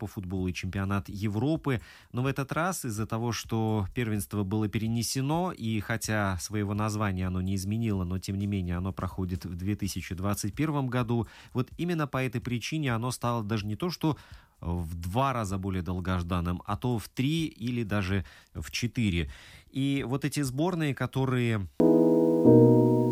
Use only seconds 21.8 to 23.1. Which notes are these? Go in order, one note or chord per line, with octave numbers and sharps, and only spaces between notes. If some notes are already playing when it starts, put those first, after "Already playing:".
Already playing: E3 B3 D#4 G#4
B2 A#3 D#4 A#4